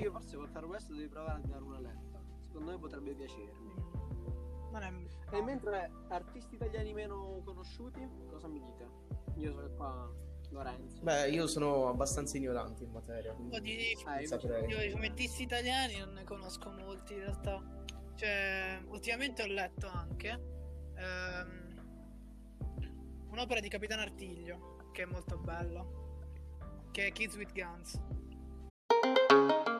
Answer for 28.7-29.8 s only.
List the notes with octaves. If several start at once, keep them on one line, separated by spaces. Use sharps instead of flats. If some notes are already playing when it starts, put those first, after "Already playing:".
A#4
C4
C5
C#3
D#4
A#3